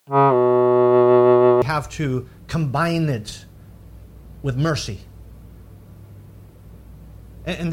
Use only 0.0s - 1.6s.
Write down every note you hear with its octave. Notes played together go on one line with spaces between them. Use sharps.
C#3
B2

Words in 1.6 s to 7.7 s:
have to combine it with mercy. And